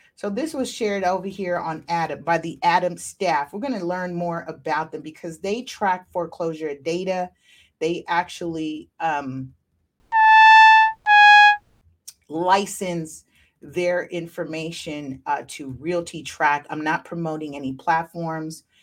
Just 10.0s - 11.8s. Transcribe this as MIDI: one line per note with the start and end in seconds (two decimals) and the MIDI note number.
10.15 10.89 81
11.08 11.53 80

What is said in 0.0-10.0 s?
So this was shared over here on ATTOM by the ATTOM staff. We're going to learn more about them because they track foreclosure data. They actually um,